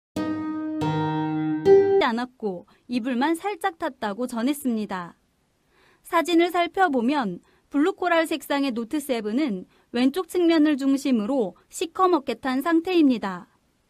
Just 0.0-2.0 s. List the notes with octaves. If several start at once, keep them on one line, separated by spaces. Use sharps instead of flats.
D#4
D#3
G4